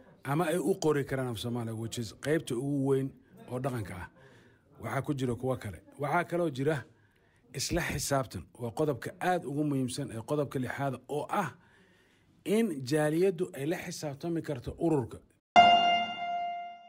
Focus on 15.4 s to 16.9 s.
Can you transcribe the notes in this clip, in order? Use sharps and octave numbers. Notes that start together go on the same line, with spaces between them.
F5